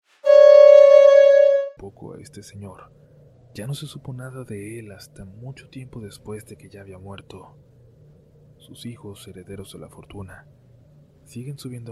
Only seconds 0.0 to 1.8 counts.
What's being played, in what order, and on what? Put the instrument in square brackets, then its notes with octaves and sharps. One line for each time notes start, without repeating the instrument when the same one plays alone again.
[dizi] C#5 [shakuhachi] D5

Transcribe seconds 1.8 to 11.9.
poco a este señor. Ya no se supo nada de él hasta mucho tiempo después de que ya había muerto. Sus hijos, herederos de la fortuna, siguen subiendo